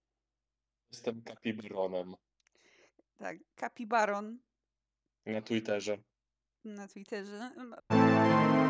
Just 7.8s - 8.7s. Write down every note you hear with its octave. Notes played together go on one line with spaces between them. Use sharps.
A2 E3 A3 C4 A5
D#3 A3 C4 C6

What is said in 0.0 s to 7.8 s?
Jestem Kapibaronem. Tak, Kapibaron. Na Twitterze. Na Twitterze.